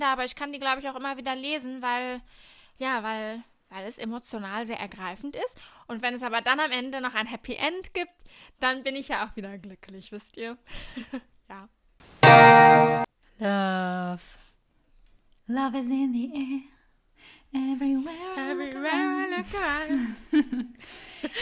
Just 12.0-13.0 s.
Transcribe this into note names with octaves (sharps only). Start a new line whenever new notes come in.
D#3 A#3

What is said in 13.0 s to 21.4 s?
Love. Love is in the air. Everywhere, Everywhere I look around. ich